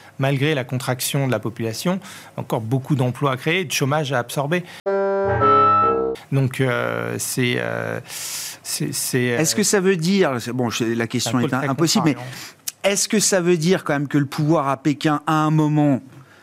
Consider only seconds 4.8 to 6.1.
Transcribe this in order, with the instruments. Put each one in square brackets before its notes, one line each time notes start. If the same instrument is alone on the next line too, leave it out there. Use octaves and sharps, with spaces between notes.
[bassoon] G3
[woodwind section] F2 A#2
[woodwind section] G#2 G#3 E6 [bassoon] C#3
[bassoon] C2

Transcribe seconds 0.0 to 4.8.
malgré la contraction de la population, encore beaucoup d'emplois à créer, de chômage à absorber.